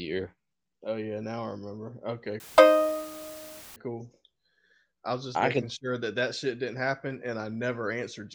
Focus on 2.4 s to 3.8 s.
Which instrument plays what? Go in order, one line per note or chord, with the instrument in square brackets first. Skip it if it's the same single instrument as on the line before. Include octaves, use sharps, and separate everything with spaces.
[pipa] D#4 C5 D#5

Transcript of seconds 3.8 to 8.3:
cool. I was just making can, sure that that shit didn't happen, and I never answered